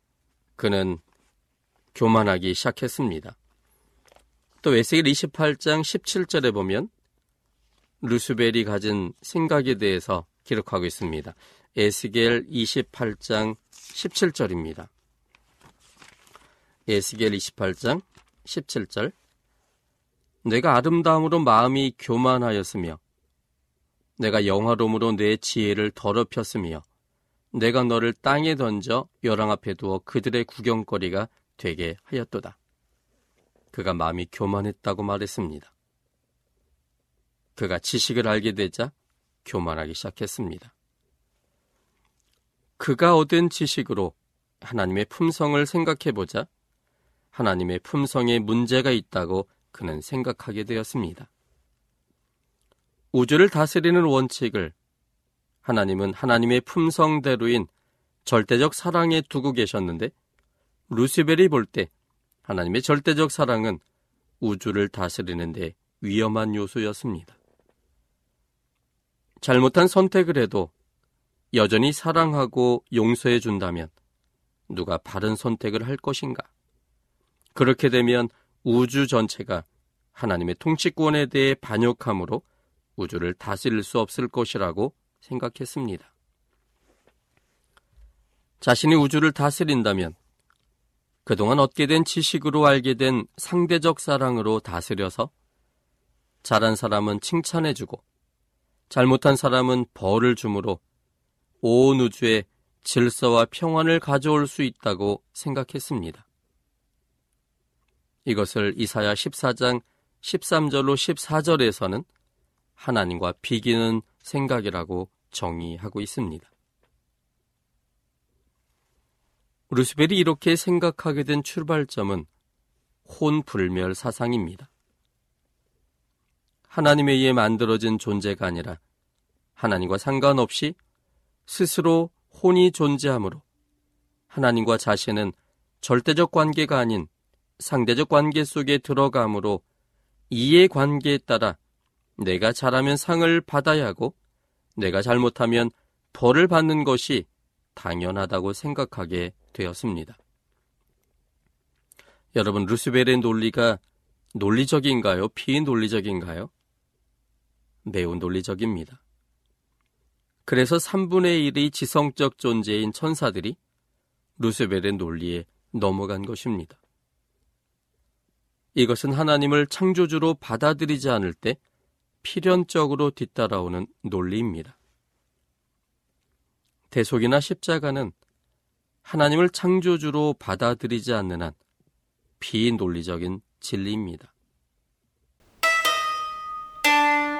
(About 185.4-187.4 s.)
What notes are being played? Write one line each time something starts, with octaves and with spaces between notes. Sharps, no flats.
E5
D#5
D4